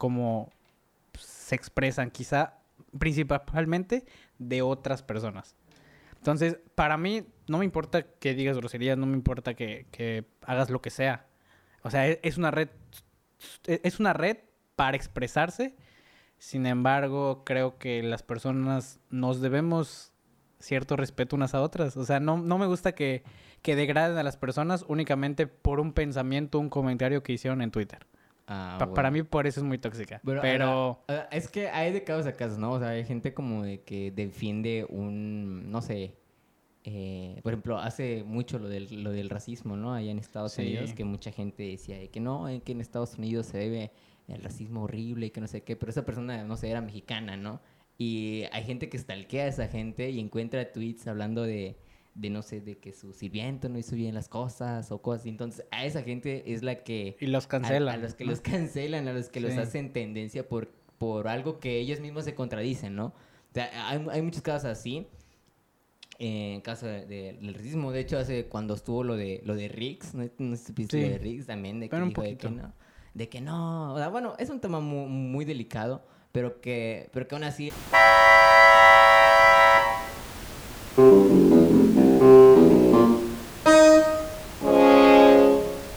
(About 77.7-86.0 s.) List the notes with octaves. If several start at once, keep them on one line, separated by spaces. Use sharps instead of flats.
C#5 E5 G5 A#5 B5
C3
G2
F#1
E2
F1
C2
C3
E2
B1
A#2
D#4
F3 G#3 C#4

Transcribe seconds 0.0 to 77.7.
cómo se expresan, quizá principalmente de otras personas. Entonces, para mí, no me importa que digas groserías, no me importa que, que hagas lo que sea. O sea, es, es una red, es una red para expresarse. Sin embargo, creo que las personas nos debemos cierto respeto unas a otras. O sea, no, no me gusta que, que degraden a las personas únicamente por un pensamiento, un comentario que hicieron en Twitter. Ah, Pa- Para mí por eso es muy tóxica. Pero, es que hay de casos a casos, ¿no? O sea, hay gente como de que defiende un, no sé, eh, por ejemplo, hace mucho lo del, lo del racismo, ¿no? Allá en Estados Sí. Unidos, que mucha gente decía de que no, que en Estados Unidos se ve el racismo horrible y que no sé qué, pero esa persona, no sé, era mexicana, ¿no? Y hay gente que stalkea a esa gente y encuentra tweets hablando de, de no sé, de que su sirviento no hizo bien las cosas o cosas. Entonces, a esa gente es la que... Y los cancelan. A, a los que los cancelan, a los que los Sí. hacen tendencia por, por algo que ellos mismos se contradicen, ¿no? O sea, hay, hay muchos casos así. En caso de- de- del racismo, de hecho, hace cuando estuvo lo de lo de Riggs, ¿no, no supiste Sí. lo de Riggs también? De que dijo de que no. De que no. O sea, bueno, es un tema muy, muy delicado, pero que, pero que aún así